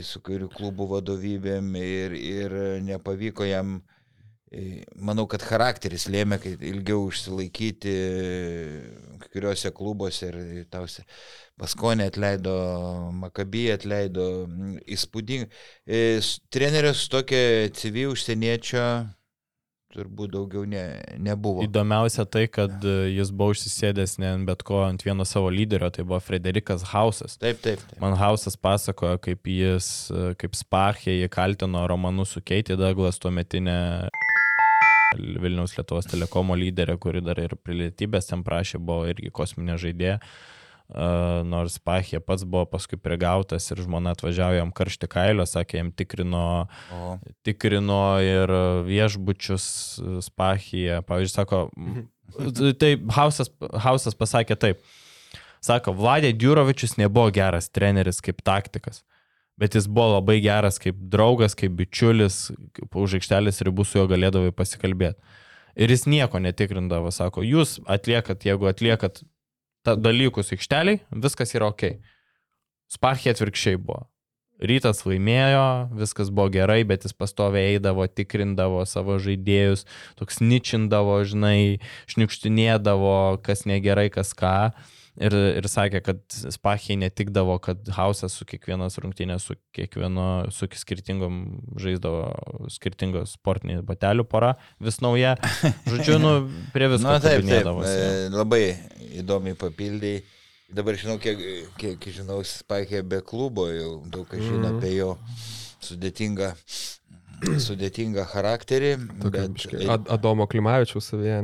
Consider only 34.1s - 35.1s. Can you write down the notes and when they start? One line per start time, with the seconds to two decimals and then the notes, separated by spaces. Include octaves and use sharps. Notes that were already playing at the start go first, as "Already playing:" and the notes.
34.14 A5 C7
34.22 B6
34.29 A6
34.36 F6 G#6 B6
34.59 A5
34.81 E6 B6 D7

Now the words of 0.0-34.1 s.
su kurių klubų vadovybėm ir, ir nepavyko jam, e, manau, kad charakteris lėmė, kad ilgiau užsilaikyti kuriuose klubuose ir tausi. Baskonė atleido, Makabį atleido, įspūdingai. E, Treneris tokia CV užsieniečio turbūt daugiau ne, nebuvo. Įdomiausia tai, kad e, jis buvo užsisėdęs ne ant bet ko ant vieno savo lyderio, tai buvo Frederikas Hausas. Taip, taip. taip. Man Hausas pasakojo, kaip jis, e, kaip Spachė jį kaltino romanu su Keitė Douglas, tuo metinė